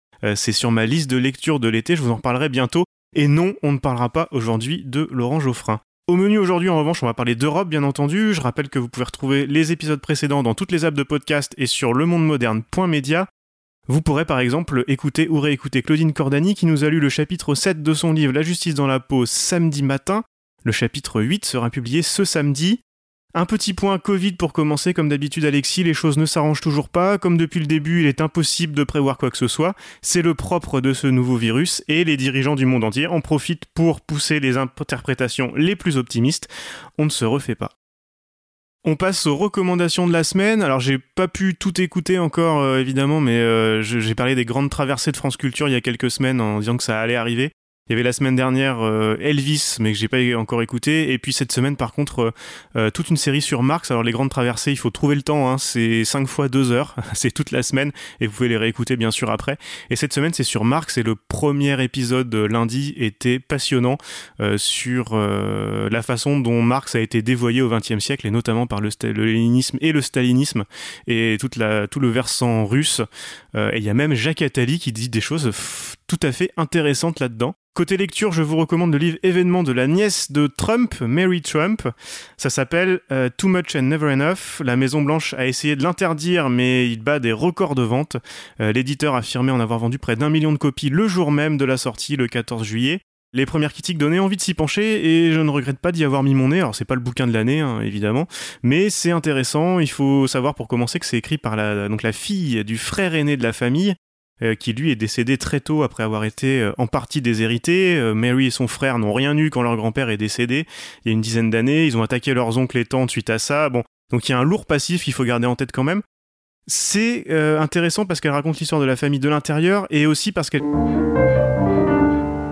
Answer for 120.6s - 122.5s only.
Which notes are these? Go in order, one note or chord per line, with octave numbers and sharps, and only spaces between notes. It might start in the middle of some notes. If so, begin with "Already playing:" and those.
Already playing: D3
D#2
D#3
C2 C5
B2 D5
G2
G4
D#3 D#4
D4
D2 D4
D3